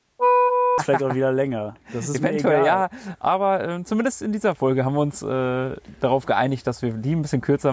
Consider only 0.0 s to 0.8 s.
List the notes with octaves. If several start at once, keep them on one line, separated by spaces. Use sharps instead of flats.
B4
B4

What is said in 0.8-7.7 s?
es vielleicht auch wieder länger. Das ist Eventuell ja, aber äh, zumindest in dieser Folge haben wir uns äh, darauf geeinigt, dass wir die ein bisschen kürzer